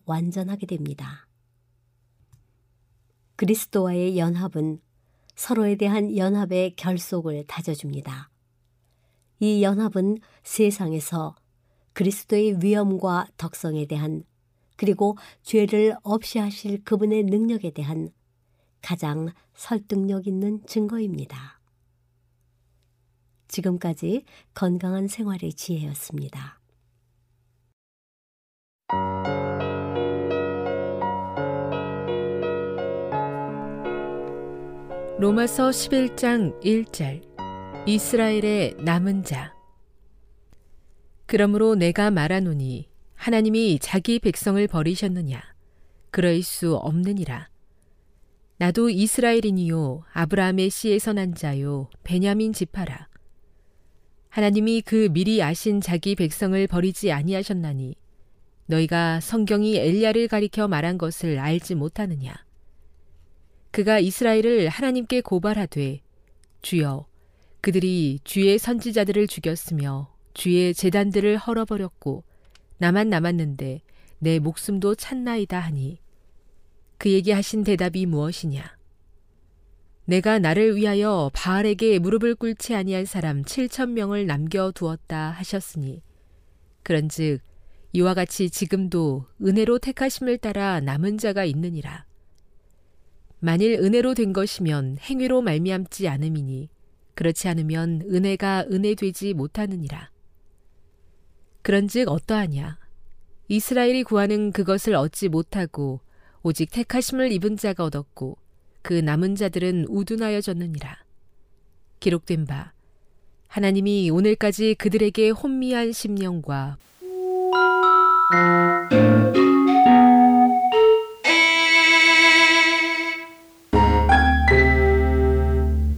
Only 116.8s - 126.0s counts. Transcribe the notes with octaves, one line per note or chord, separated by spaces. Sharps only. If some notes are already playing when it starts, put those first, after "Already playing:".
F#4
B5 F6
E6
F3 F#6 A#6 C7
A2 A#3 D4 C5
C#4 F#4 G#4
F#5
B3 G#4 A#5
A4 A#5
E4 C#7
D2 G#2 A#5
G5 G#6
C3 B6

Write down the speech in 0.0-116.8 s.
완전하게 됩니다. 그리스도와의 연합은 서로에 대한 연합의 결속을 다져줍니다. 이 연합은 세상에서 그리스도의 위엄과 덕성에 대한 그리고 죄를 없이 하실 그분의 능력에 대한 가장 설득력 있는 증거입니다. 지금까지 건강한 생활의 지혜였습니다. 로마서 11장 1절 이스라엘의 남은 자 그러므로 내가 말하노니 하나님이 자기 백성을 버리셨느냐? 그럴 수 없느니라. 나도 이스라엘이니요 아브라함의 씨에서 난 자요 베냐민 지파라. 하나님이 그 미리 아신 자기 백성을 버리지 아니하셨나니 너희가 성경이 엘리야를 가리켜 말한 것을 알지 못하느냐? 그가 이스라엘을 하나님께 고발하되 주여 그들이 주의 선지자들을 죽였으며 주의 재단들을 헐어버렸고 나만 남았는데 내 목숨도 찼나이다 하니 그에게 하신 대답이 무엇이냐 내가 나를 위하여 바알에게 무릎을 꿇지 아니한 사람 7천 명을 남겨 두었다 하셨으니 그런즉 이와 같이 지금도 은혜로 택하심을 따라 남은 자가 있느니라 만일 은혜로 된 것이면 행위로 말미암지 않음이니 그렇지 않으면 은혜가 은혜 되지 못하느니라. 그런즉 어떠하냐? 이스라엘이 구하는 그것을 얻지 못하고 오직 택하심을 입은 자가 얻었고 그 남은 자들은 우둔하여졌느니라. 기록된 바 하나님이 오늘까지 그들에게 혼미한 심령과